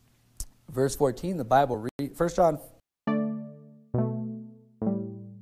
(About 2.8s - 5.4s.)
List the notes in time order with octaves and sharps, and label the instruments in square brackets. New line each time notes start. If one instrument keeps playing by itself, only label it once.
[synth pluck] D3 A3 D5
B2 A3
A2 G3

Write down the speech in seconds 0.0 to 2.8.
verse 14, the Bible, 1 John